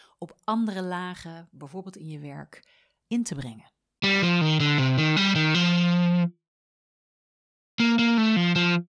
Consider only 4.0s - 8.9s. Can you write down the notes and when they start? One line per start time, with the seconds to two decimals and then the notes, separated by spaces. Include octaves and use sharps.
4.04 G3
4.23 F3
4.41 D#3
4.60 D3
4.78 C3
4.98 D#3
5.17 G3
5.35 D#3
5.54 F3
7.80 A#3
7.99 A#3
8.18 A3
8.36 F3
8.56 F3